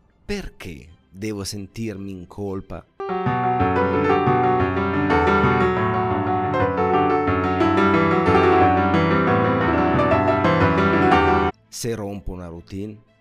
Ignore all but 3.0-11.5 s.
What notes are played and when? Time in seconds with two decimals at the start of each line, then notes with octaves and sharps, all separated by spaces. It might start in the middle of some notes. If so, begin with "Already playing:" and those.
Already playing: G4
3.09 F#3
3.26 B2
3.43 F#3
3.59 F#2 A4
3.76 G3 B4
3.93 D3 A4
4.04 A4
4.09 F#3 G4
4.26 B2
4.43 F#3
4.60 F#2
4.76 G3
4.93 D3
5.10 E2 A4
5.27 G3
5.43 B2
5.60 F#3
5.76 A2
5.94 F#3
6.10 G2
6.27 F#3
6.44 D3
6.54 C5
6.60 F#2 B4
6.77 F#3 A4
6.90 F#4
6.93 D3 G4
7.10 F#3 A4
7.27 F#2
7.44 F#3
7.60 G2 E4
7.77 G3
7.94 E3
8.11 F#3
8.26 F#2 A4
8.34 G4
8.43 F#3 F#4
8.52 E4
8.60 F#2 D4
8.77 G3
8.94 E3
9.10 G3 C4
9.27 A2 B3
9.44 G3 C4
9.61 E2 C4
9.68 E4
9.73 D4
9.78 F#3
9.86 E4
9.94 B2 D5
10.11 G2 E5
10.27 G3 E5
10.44 E3 C5
10.60 F#2 B4
10.78 G3
10.93 D3 E4
11.02 F#4
11.11 E2 G4
11.27 G3 F#4